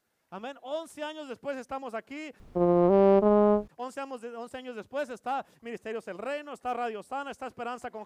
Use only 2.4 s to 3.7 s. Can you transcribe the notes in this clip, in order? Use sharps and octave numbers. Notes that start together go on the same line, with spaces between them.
F3
G3
G#3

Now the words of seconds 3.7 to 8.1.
11 años, 11 años después está Ministerios del Reino, está Radio Sana, está Esperanza con